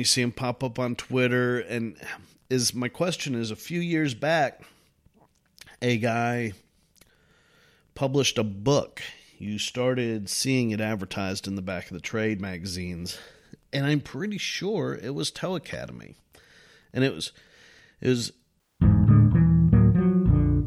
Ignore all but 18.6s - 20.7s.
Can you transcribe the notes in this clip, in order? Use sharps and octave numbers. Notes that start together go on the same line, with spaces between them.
G1 E2 G#2
D#1 A2 D3 G#3
D#1 E3
D2 A2 F#3 A#3
F3 F#3
A#1 F2 D3